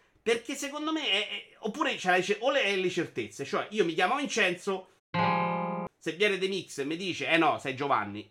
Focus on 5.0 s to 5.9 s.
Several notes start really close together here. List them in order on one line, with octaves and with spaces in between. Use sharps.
F3 G#3 G3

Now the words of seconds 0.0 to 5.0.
Perché secondo me è, è, oppure c'è la, o le, le certezze. Cioè, io mi chiamo Vincenzo.